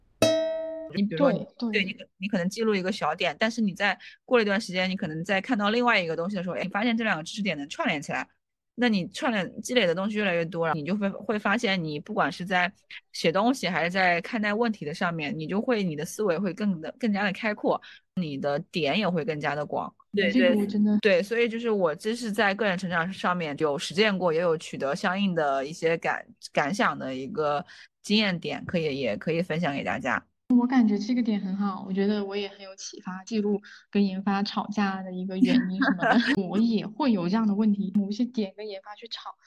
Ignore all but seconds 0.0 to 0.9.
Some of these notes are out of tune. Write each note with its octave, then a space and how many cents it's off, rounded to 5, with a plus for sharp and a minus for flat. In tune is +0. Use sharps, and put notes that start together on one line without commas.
D#4 +0 E5 -35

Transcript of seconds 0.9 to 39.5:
你比如说，对你你可能记录一个小点，但是你在过了一段时间，你可能在看到另外一个东西的时候，哎，发现这两个知识点能串联起来。那你串联积累的东西越来越多了，你就会会发现，你不管是在写东西还是在看待问题的上面，你就会你的思维会更的更加的开阔，你的点也会更加的广。对对，真的对，所以就是我这是在个人成长上面有实践过，也有取得相应的一些感感想的一个经验点，可以也可以分享给大家。我感觉这个点很好，我觉得我也很有启发。记录跟研发吵架的一个原因什么的， 我也会有这样的问题。某些点跟研发去吵，